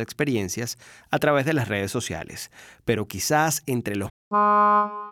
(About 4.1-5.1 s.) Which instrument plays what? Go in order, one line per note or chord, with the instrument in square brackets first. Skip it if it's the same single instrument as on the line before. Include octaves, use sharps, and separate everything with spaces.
[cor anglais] G#3